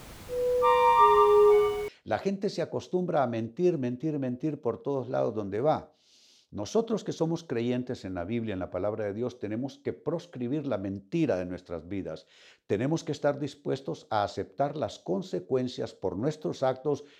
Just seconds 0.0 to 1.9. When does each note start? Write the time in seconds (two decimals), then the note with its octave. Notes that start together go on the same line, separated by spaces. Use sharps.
0.31 B4
0.61 A#5 C6 D6
0.99 G#4
1.46 F#5